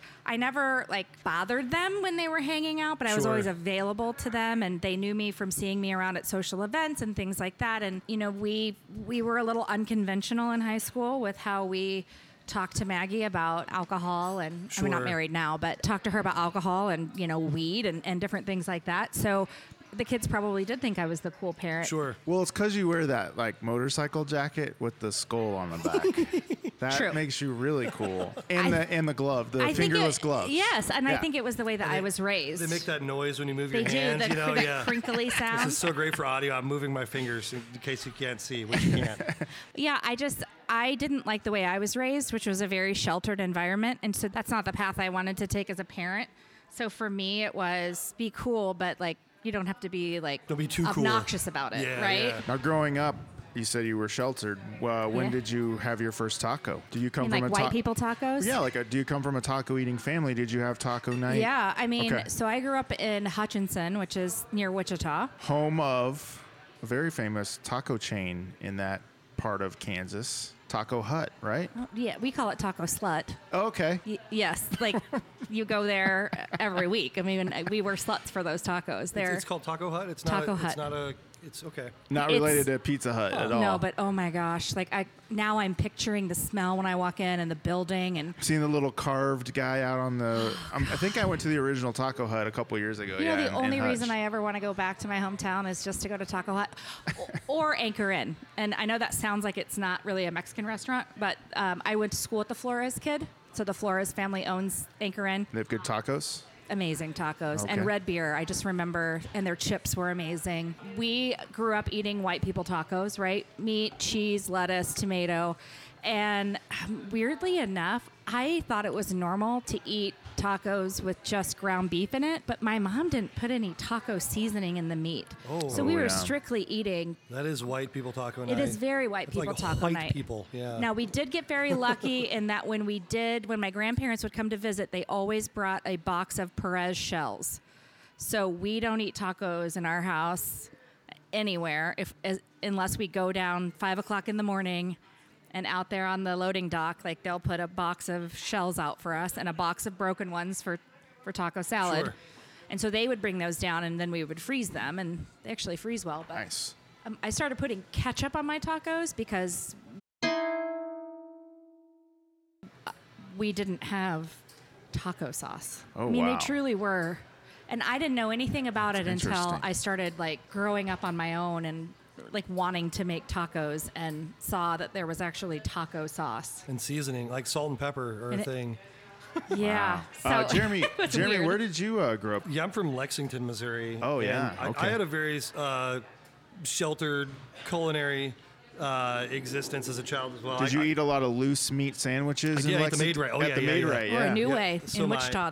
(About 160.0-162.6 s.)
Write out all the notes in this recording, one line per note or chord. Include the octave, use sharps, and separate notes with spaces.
D#4 E4 G#5 C6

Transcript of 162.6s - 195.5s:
uh, we didn't have taco sauce. Oh, I mean, wow. they truly were. And I didn't know anything about it until. I started like growing up on my own and like wanting to make tacos and saw that there was actually taco sauce. and seasoning, like salt and pepper, or And a it- thing. Yeah. So uh, Jeremy, Jeremy, weird. where did you uh, grow up? Yeah, I'm from Lexington, Missouri. Oh, yeah, and I, okay. I had a very uh, sheltered culinary uh, existence as a child as well. Did I- you I- eat a lot of loose meat sandwiches? in Yeah, at the Lexington? Maid-Rite. Oh, at yeah, the yeah, Maid yeah. Rite, or yeah. a new Yeah. way So in my- Wichita.